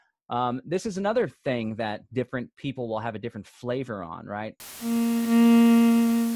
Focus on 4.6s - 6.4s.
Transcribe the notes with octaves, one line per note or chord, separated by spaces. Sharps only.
A#3
A#3